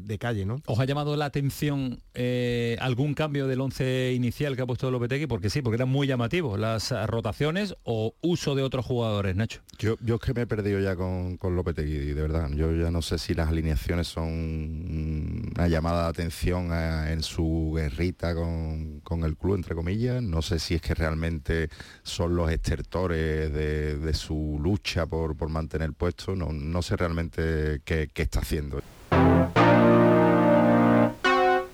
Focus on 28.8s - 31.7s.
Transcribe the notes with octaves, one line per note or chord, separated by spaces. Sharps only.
F2 C3 E3
A#2 F3 D4 D#4
C4 F#4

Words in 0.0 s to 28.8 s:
de, calle, ¿no? ¿Os ha llamado la atención eh, algún cambio del once inicial que ha puesto Lopetegui? Porque sí, porque eran muy llamativos las rotaciones o uso de otros jugadores, Nacho. Yo, yo es que me he perdido ya con, con Lopetegui, de verdad. Yo ya no sé si las alineaciones son una llamada de atención en su guerrita con, con, el club, entre comillas. No sé si es que realmente son los estertores de, su lucha por, por, mantener puesto. No, no sé realmente qué, qué, está haciendo.